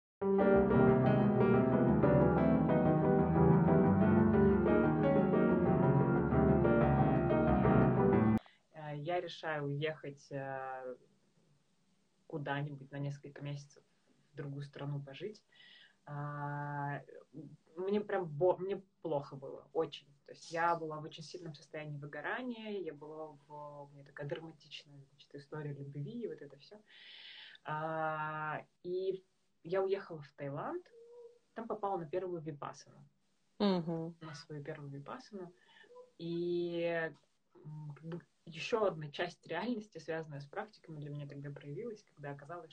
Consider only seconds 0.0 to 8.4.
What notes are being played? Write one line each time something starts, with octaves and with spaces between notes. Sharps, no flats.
G3
A#3 D4 G4
C2
C3 D#3 G3 A#3
C3
D#3 G#3
B2
G3 A#3
C3
F3 G#3 B3
D#2
C#3 F#3 B3 D4
E3
A3 C4 E4
D#3
F#3 B3 D#4
D#3
G3 B3
E2
C#3 E3 G3
F#2
D#3 G3 B3 E4
G2
D3 F3 A3
D2
D3 G3
F3
A#3 D#4 G#4
D#3
G#3 C#4
F#3
A#3 D#4
F2
C3 D#3 F#3
C#3
F3 A#3
D2
C3 D#3 G3
F3
A#3 D4
C#2
C3 D#3
F3
A#3 D#4
C2
C3 D#3 F#3 A#3
D3
G3 B3
A2